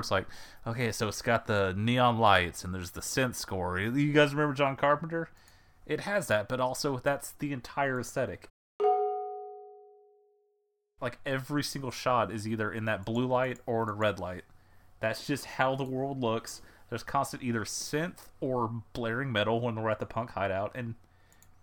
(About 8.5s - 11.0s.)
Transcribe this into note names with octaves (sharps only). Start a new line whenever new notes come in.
G#4 A#4 F#5